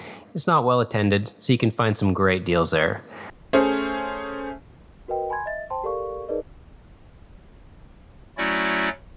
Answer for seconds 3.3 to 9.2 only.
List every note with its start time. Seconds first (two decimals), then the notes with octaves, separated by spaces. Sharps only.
3.53 A3 C#4 G#4 C5
5.08 F#4 A#4 B4 D#5 G5
5.30 G#5 B5 C6 G#6
5.46 D#5 E5 A6
5.70 C5 G5 A5 C6
5.84 G4 A4 A#4 D5 F5 C#6
6.28 D#4 G#4 A#4 B4 D5 D#5
8.37 F#3 A3 C#4 E4 F#4 D5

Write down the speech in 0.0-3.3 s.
It's not well attended, so you can find some great deals there.